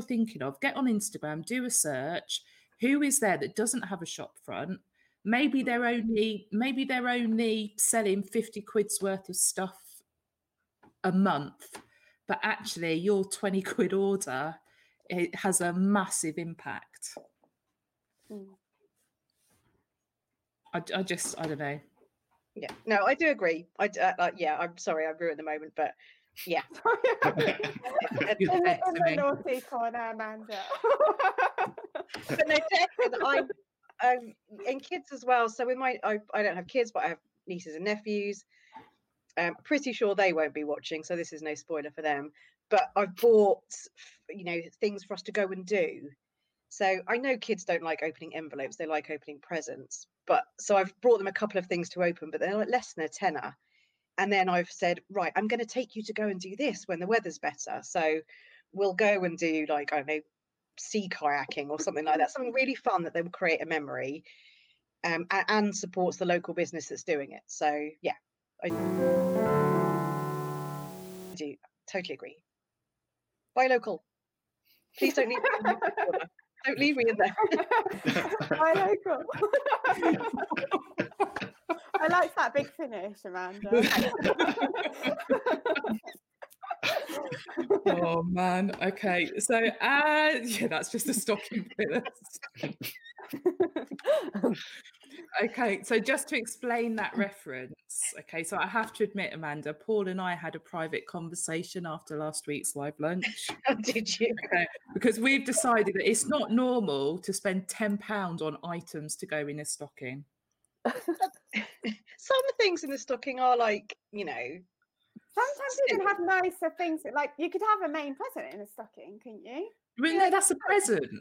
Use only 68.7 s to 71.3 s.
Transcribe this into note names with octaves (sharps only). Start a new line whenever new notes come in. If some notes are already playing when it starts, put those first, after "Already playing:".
Already playing: A2 E3
F#3
C4
F#3
A3
D3
F#3
E3
E3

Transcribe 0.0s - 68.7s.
thinking of, get on Instagram, do a search. Who is there that doesn't have a shop front? Maybe they're only maybe they're only selling fifty quid's worth of stuff a month, but actually your twenty quid order it has a massive impact. Mm. I, I just I don't know. Yeah, no, I do agree. i uh, uh, yeah, I'm sorry, I ruined the moment, but yeah, You're in, dead the, in to the me. naughty corner, Amanda. but no, definitely, I um and kids as well. So with my, I, I don't have kids, but I have nieces and nephews. Um, pretty sure they won't be watching, so this is no spoiler for them. But I've bought, you know, things for us to go and do. So I know kids don't like opening envelopes; they like opening presents. But so I've brought them a couple of things to open, but they're like less than a tenner. And then I've said, right, I'm going to take you to go and do this when the weather's better. So we'll go and do like I don't know, sea kayaking or something like that. Something really fun that they will create a memory, um, a- and supports the local business that's doing it. So yeah, I